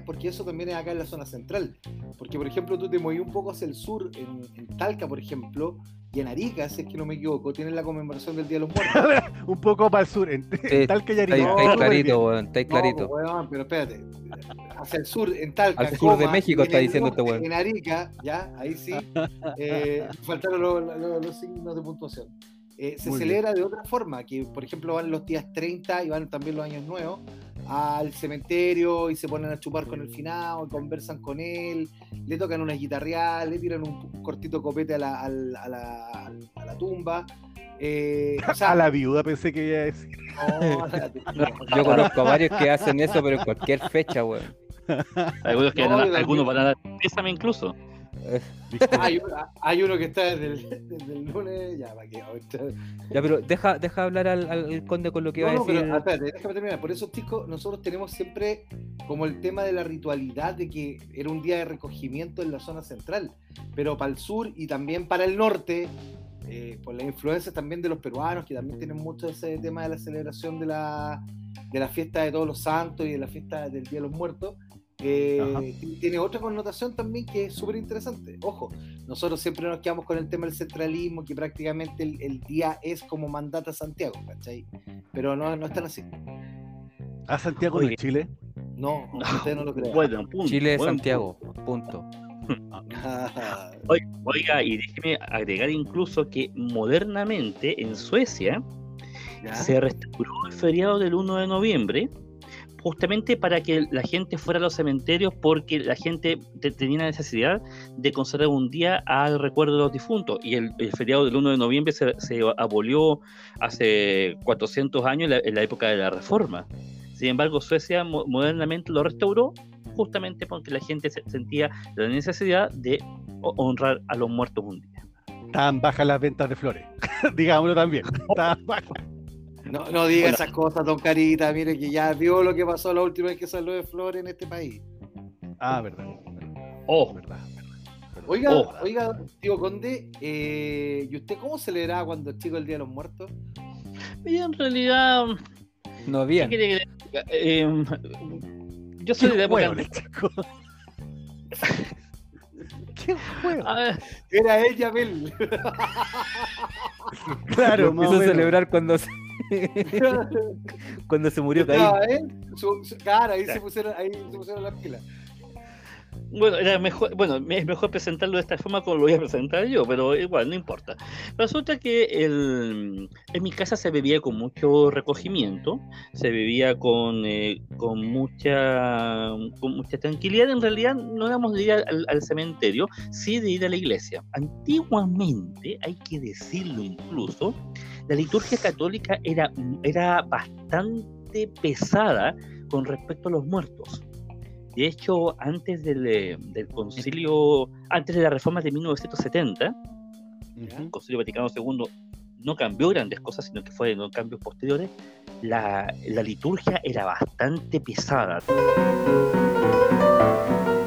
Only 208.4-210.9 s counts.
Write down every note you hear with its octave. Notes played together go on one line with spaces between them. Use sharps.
C#3 C5
B4
C5
F#3 B3
C#3 B4
F#3 B3
A#4
A2 B4
B4
C5
F#3 B3
D5
A2 E5
F#3 B3
A#4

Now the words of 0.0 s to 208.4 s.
porque eso también es acá en la zona central. Porque, por ejemplo, tú te moví un poco hacia el sur, en, en Talca, por ejemplo, y en Arica, si es que no me equivoco, tienen la conmemoración del Día de los Muertos. un poco para el sur, en, en Talca y Arica. está No, clarito, weón, está ahí No, clarito. pues, weón, pero espérate, hacia el sur, en Talca. Al sur de coma, México y en está diciendo este weón. En Arica, ya, ahí sí, eh, faltaron los, los- los signos de puntuación. Eh, se Muy bien. celebra de otra forma, que por ejemplo van los días 30 y van también los años nuevos al cementerio y se ponen a chupar con el finado, y conversan con él, le tocan una guitarreada, le tiran un cortito copete a la, al- a la, a la tumba. Eh, o sea, A la viuda pensé que iba a decir. no, Yo conozco a varios que hacen eso, pero en cualquier fecha, weón. Algunos, que No, a- algunos van a dar pésame incluso. Hay, hay uno que está desde el, desde el lunes, ya, ahorita- Ya, pero deja, deja hablar al, al conde con lo que No, va a decir. pero espérate, déjame terminar. Por eso, chicos, nosotros tenemos siempre como el tema de la ritualidad de que era un día de recogimiento en la zona central, pero para el sur y también para el norte, eh, por las influencias también de los peruanos, que también tienen mucho ese tema de la celebración de la, de la fiesta de todos los santos y de la fiesta del Día de los Muertos. Eh, tiene otra connotación también que es súper interesante. Ojo, nosotros siempre nos quedamos con el tema del centralismo, que prácticamente el, el día es como mandata Santiago, ¿cachai? Pero no, no están así. ¿A Santiago no es Chile? No, ustedes no lo creen. Bueno, punto, Chile de buen Santiago, punto. Oiga, oiga, y déjeme agregar incluso que modernamente en Suecia ¿Ya? se restauró el feriado del 1 de noviembre justamente para que la gente fuera a los cementerios porque la gente te- tenía la necesidad de conservar un día al recuerdo de los difuntos y el, feriado del 1 de noviembre se, abolió hace 400 años en la, época de la reforma. Sin embargo, Suecia mo- modernamente lo restauró justamente porque la gente se- sentía la necesidad de ho- honrar a los muertos un día. estaban bajas las ventas de flores. Digámoslo también. Bajas. No, no diga esas cosas, don Carita. Mire que ya vio lo que pasó la última vez que salió de flores en este país. Ah, verdad. Oh, verdad, verdad. Oiga, Oh. oiga, tío Conde, eh, ¿y usted cómo celebraba cuando chico el Día de los Muertos? y en realidad, No ¿qué había. quiere que le diga? Eh, yo soy de la época. Chico. Qué. A ver, Era él y Abel. Claro, Lo más o quiso menos. celebrar cuando se, cuando se murió Caín. Estaba él, su, su- cara, ahí se pusieron, ahí se pusieron las pilas. Bueno, era mejor, bueno, es mejor presentarlo de esta forma como lo voy a presentar yo, pero igual, no importa. Resulta que el, en mi casa se bebía con mucho recogimiento, se bebía con, eh, con, mucha, con mucha tranquilidad. En realidad no éramos de ir al, al cementerio, sí de ir a la iglesia. Antiguamente, hay que decirlo incluso, la liturgia católica era, era bastante pesada con respecto a los muertos. De hecho, antes del, eh, del concilio, antes de la reforma de 1970, el Ujú. concilio Vaticano II no cambió grandes cosas, sino que fueron cambios posteriores. La, la liturgia era bastante pesada.